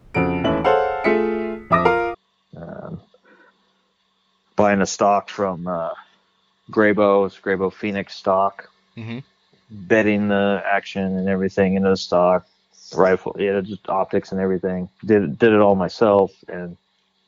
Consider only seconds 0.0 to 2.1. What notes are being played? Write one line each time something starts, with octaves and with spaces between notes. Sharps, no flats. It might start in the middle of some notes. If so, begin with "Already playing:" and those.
F2 C#3 F#4 A4 D7
D#2 E3 A3 C#4 E5 F#7
G#4 A4 C5 C#5 F5 F#5
A3 F4 G#4 E5 B6 C#7
F2 F3 E5 D6 D#6 A#6
F4 A#4 F5